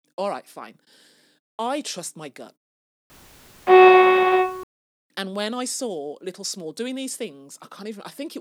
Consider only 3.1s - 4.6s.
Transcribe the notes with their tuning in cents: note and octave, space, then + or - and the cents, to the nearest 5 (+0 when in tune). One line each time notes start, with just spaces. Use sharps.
F#4 +5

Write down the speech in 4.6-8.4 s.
And when I saw Little Small doing these things, I can't even, I think it